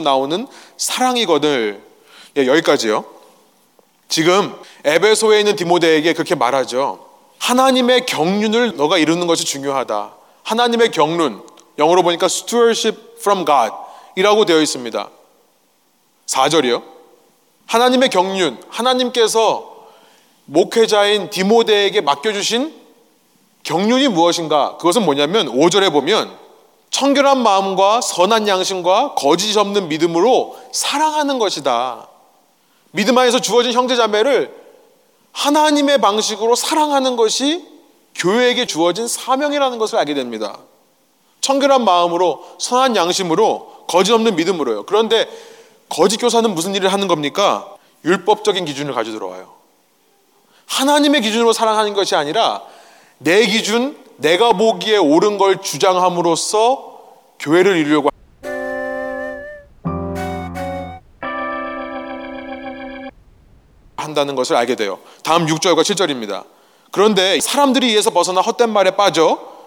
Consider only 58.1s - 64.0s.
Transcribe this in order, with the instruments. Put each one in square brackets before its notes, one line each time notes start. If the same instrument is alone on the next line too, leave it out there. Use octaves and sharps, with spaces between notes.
[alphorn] C4 [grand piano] F#4 [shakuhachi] D5
[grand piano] F2 D6 [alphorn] G3
[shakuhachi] F#5
[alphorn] C#4 [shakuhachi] F#5
[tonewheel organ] C4 C#5 G5 [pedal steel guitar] E4 D5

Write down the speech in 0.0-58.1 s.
나오는 사랑이거늘 예, 여기까지요 지금 에베소에 있는 디모데에게 그렇게 말하죠 하나님의 경륜을 너가 이루는 것이 중요하다 하나님의 경륜 영어로 보니까 stewardship from God 이라고 되어 있습니다 4절이요 하나님의 경륜, 하나님께서 목회자인 디모데에게 맡겨주신 경륜이 무엇인가? 그것은 뭐냐면 5절에 보면 청결한 마음과 선한 양심과 거짓 없는 믿음으로 사랑하는 것이다. 믿음 안에서 주어진 형제자매를 하나님의 방식으로 사랑하는 것이 교회에게 주어진 사명이라는 것을 알게 됩니다. 청결한 마음으로 선한 양심으로 거짓 없는 믿음으로요. 그런데 거짓 교사는 무슨 일을 하는 겁니까? 율법적인 기준을 가지고 들어와요. 하나님의 기준으로 사랑하는 것이 아니라 내 기준, 내가 보기에 옳은 걸 주장함으로써 교회를 이루려고